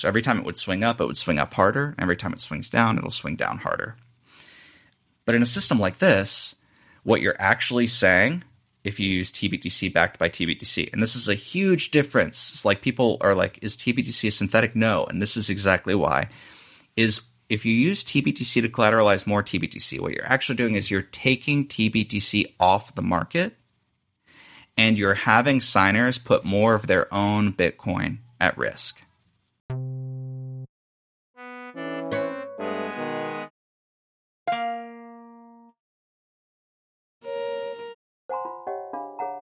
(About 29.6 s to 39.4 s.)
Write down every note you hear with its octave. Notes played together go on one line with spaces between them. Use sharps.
C3
B3
E3 C#4 D4 A4
C4 B4 C#5
G2 G#3 A3 B3 G#4
B2 D#3
A#3 F5
A#4 C#5
C5 F#5 G#5 A#5 C6
F4 B5
G4 C#5 D#5 F#5 G5
D4 G#4 F5 B5
G#4 C#5 F#5 A#5